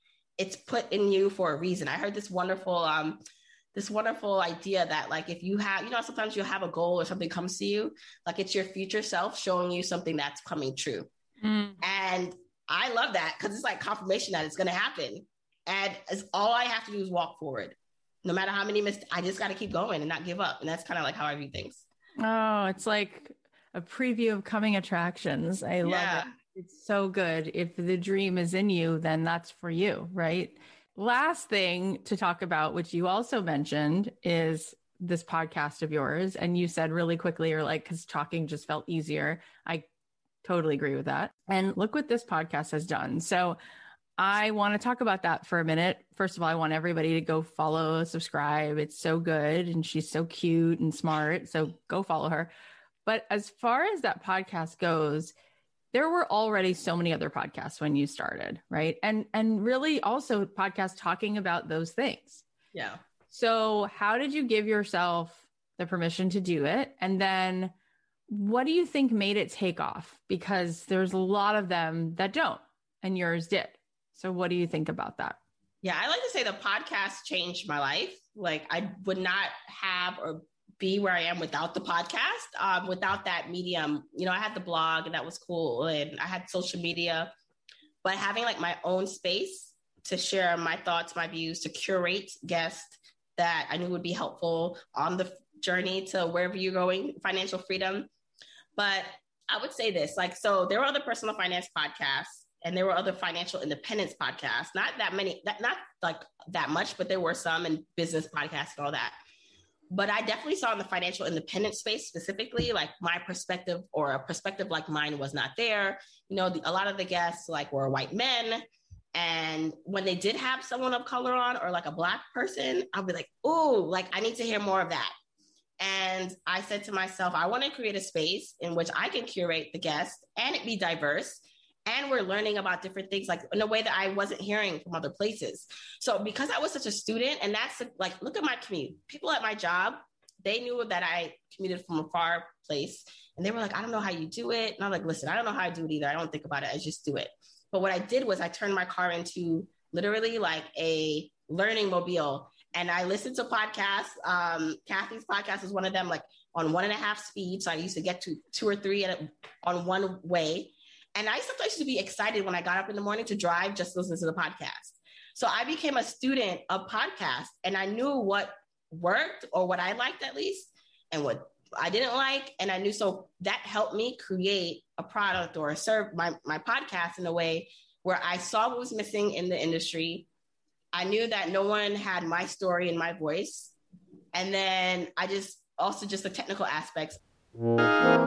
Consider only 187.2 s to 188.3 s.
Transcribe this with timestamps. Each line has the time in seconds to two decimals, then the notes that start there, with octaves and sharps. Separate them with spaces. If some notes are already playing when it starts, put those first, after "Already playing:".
187.56 A#2
187.78 D#4 G#4 F5
188.01 E3 A#3 C4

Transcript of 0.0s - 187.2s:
it's put in you for a reason. I heard this wonderful, um, this wonderful idea that like if you have, you know, sometimes you'll have a goal or something comes to you, like it's your future self showing you something that's coming true. Mm. And I love that because it's like confirmation that it's going to happen. And it's all I have to do is walk forward. No matter how many mistakes, I just got to keep going and not give up. And that's kind of like how I view things. Oh, it's like a preview of coming attractions. I love it. It's so good. If the dream is in you, then that's for you, right? Last thing to talk about, which you also mentioned, is this podcast of yours. And you said really quickly, or like, because talking just felt easier. I totally agree with that. And look what this podcast has done. So I want to talk about that for a minute. First of all, I want everybody to go follow, subscribe. It's so good. And she's so cute and smart. So go follow her. But as far as that podcast goes, there were already so many other podcasts when you started, right? And and really also podcasts talking about those things. Yeah. So, how did you give yourself the permission to do it? And then what do you think made it take off? Because there's a lot of them that don't, and yours did. So, what do you think about that? Yeah, I like to say the podcast changed my life. Like, I would not have or be where I am without the podcast, um, without that medium. You know, I had the blog and that was cool, and I had social media, but having like my own space to share my thoughts, my views, to curate guests that I knew would be helpful on the journey to wherever you're going, financial freedom. But I would say this like, so there were other personal finance podcasts and there were other financial independence podcasts, not that many, not like that much, but there were some and business podcasts and all that but I definitely saw in the financial independence space specifically, like my perspective or a perspective like mine was not there. You know, the, a lot of the guests like were white men. And when they did have someone of color on or like a black person, I'll be like, oh, like I need to hear more of that. And I said to myself, I want to create a space in which I can curate the guests and it be diverse and we're learning about different things like in a way that I wasn't hearing from other places. So because I was such a student, and that's like, look at my commute. People at my job, they knew that I commuted from a far place, and they were like, I don't know how you do it. And I'm like, listen, I don't know how I do it either. I don't think about it. I just do it. But what I did was I turned my car into literally like a learning mobile. And I listened to podcasts. Um, Kathy's podcast is one of them, like on one and a half speed. So I used to get to two or three a, on one way. And I sometimes used to be excited when I got up in the morning to drive just listen to the podcast. So I became a student of podcasts and I knew what worked or what I liked at least and what I didn't like. And I knew so that helped me create a product or serve my, my podcast in a way where I saw what was missing in the industry. I knew that no one had my story and my voice. And then I just also just the technical aspects.